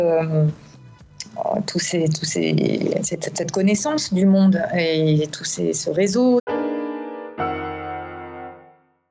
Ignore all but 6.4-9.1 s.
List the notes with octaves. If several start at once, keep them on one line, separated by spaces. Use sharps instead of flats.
A#3 D4 D#4 G#4 B4
F2 D#3 F#5 E6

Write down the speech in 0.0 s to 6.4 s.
euh, tous ces, tous ces, cette, connaissance du monde et tout ces, ce réseau,